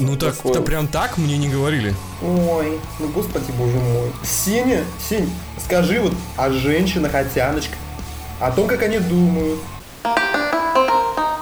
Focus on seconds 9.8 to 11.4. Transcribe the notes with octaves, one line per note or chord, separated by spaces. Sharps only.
A#3
G4
D4
E4
C4
A#4
D#4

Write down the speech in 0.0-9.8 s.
Ну так, Такое- это прям так мне не говорили. Ой, ну господи боже мой. Сеня, Сень, скажи вот о женщинах, о тяночках, о том, как они думают.